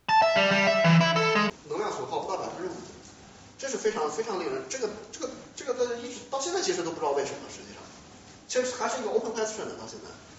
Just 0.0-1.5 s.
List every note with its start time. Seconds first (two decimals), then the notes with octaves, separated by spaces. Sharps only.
0.09 A5
0.22 E5
0.36 G3
0.51 G3
0.67 E5
0.84 E3
1.01 E4
1.16 A4
1.35 G#3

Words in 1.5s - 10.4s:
能量损耗不到百分之五，这是非常非常令人这个这个这个在一直到现在其实都不知道为什么，实际上 其实还是一个 open question 的到现在。